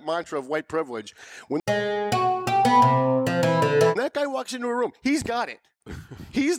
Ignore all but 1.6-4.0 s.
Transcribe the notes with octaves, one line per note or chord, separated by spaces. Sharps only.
G#3
F#4
G4
B3
C3
F3
E3
D3
E3